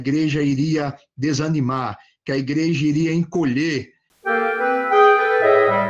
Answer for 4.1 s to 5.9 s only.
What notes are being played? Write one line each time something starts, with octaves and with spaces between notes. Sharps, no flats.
A#3 G4 A4 A#4 F5 G5
C4 B4
G#4 G5
A4 B4
A2 G#4 D#5 E5
G3